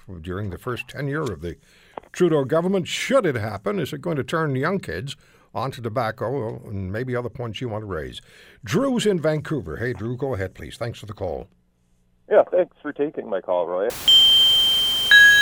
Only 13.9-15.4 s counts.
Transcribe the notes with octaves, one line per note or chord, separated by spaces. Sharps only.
G7
G#6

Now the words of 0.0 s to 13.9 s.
during the first tenure of the Trudeau government? Should it happen? Is it going to turn young kids onto tobacco and maybe other points you want to raise? Drew's in Vancouver. Hey, Drew, go ahead, please. Thanks for the call. Yeah, thanks for taking my call, Roy.